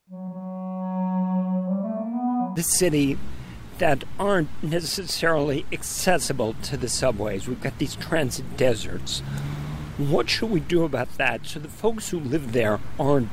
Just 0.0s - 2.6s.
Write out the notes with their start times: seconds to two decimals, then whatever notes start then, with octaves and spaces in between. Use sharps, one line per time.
0.10 F#3
0.30 F#3
1.68 G3
1.83 A3
1.97 A#3
2.12 B3
2.27 B3
2.40 F#3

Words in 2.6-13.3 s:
the city that aren't necessarily accessible to the subways. We've got these transit deserts. What should we do about that so the folks who live there aren't